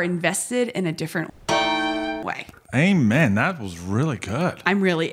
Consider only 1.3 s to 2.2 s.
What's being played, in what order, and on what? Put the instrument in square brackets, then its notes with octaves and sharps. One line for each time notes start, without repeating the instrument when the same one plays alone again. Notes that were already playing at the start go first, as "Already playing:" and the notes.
[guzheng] A3 [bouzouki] D#4 A#5 [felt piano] E4 D5 E5 [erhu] G5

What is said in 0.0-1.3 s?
invested in a different